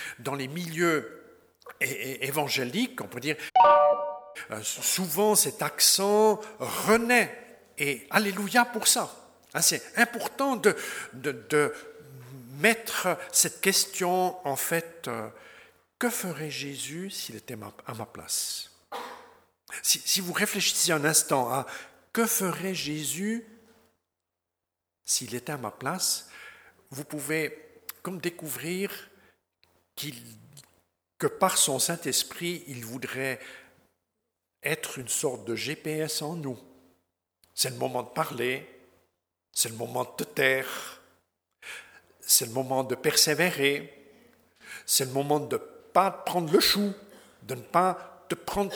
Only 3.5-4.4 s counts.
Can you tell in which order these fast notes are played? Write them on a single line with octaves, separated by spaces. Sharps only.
F#5 A#5 D5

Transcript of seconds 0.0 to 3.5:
dans les milieux évangéliques, on peut dire,